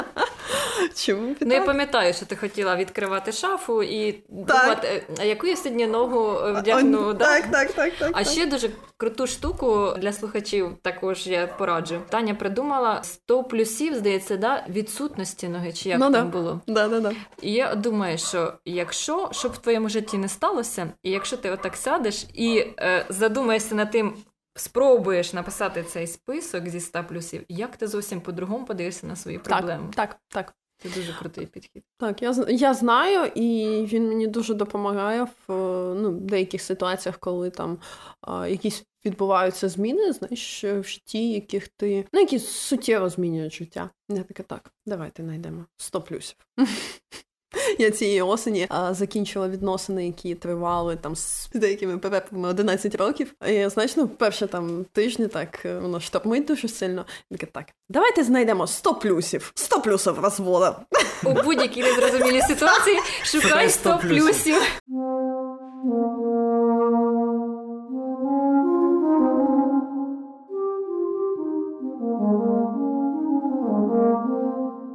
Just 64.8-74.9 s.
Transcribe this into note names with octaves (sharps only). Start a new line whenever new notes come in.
C4
C4
A#3
A#3
C4
C4
C#4
F4
F4
D#4
C4
C#4
C4
C#4
G4
F4
G4
D#4
C4
A#3
G#3
A#3
C#4
D#4
C#4
C#4
C4
A#3
G#3
A#3
C4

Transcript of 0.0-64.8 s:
Чому і Ну, я пам'ятаю, що ти хотіла відкривати шафу і думати, а яку я сьогодні ногу е, вдягну. О, да? Так, так, так, так. А так. ще дуже круту штуку для слухачів також я пораджу. Таня придумала 100 плюсів, здається, да, відсутності ноги, чи як Ну, там да. було. Да, да, да. І я думаю, що якщо щоб в твоєму житті не сталося, і якщо ти отак сядеш і е, задумаєшся над тим, спробуєш написати цей список зі 100 плюсів, як ти зовсім по-другому подивишся на свої проблеми. Так, так, так. Це дуже крутий підхід. Так, я, я знаю, і він мені дуже допомагає в ну, деяких ситуаціях, коли там якісь відбуваються зміни, знаєш, в житті, яких ти ну, які суттєво змінюють життя. Я таке так, давайте знайдемо 100 плюсів. Я цієї осені а, закінчила відносини, які тривали там з деякими перепами 11 років. І значно ну, перші там тижні так е, воно штормить дуже сильно. Я така, так, давайте знайдемо 100 плюсів, 100 плюсів розвода. У будь-якій незрозумілій ситуації шукай Шукай 100 100 плюсів.